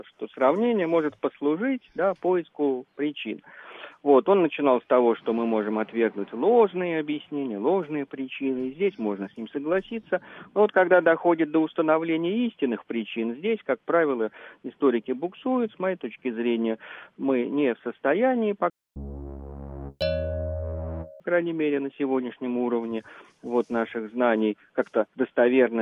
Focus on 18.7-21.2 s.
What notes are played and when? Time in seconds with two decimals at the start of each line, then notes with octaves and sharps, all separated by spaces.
18.96 C#2
20.01 E2 C#5 D#5